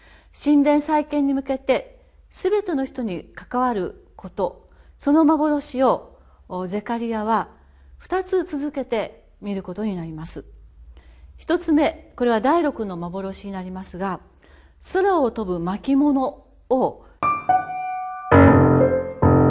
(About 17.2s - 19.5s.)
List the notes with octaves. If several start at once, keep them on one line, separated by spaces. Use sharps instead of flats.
D6
F#5
F#1
F1
C5
F1